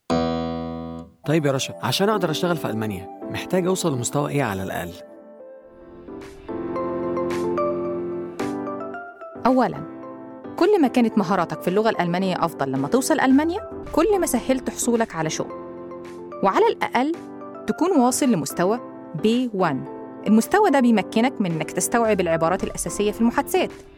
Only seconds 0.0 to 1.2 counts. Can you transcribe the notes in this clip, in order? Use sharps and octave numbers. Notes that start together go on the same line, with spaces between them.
E2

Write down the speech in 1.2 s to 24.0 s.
طيب يا رشا عشان أقدر أشتغل في ألمانيا محتاج أوصل لمستوى إيه على الأقل؟ أولاً كل ما كانت مهاراتك في اللغة الألمانية أفضل لما توصل ألمانيا كل ما سهلت حصولك على شغل. وعلى الأقل تكون واصل لمستوى B1 المستوى ده بيمكنك من إنك تستوعب العبارات الأساسية في المحادثات.